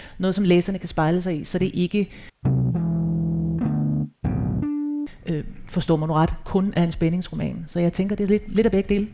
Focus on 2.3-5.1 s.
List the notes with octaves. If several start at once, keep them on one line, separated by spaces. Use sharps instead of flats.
B2 F#3 G3 B3
D2 E3 G#3
D3 A3 B3
D1 B1 F2 C#3
D4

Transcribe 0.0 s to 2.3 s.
noget som læserne kan spejle sig i, så det ikke,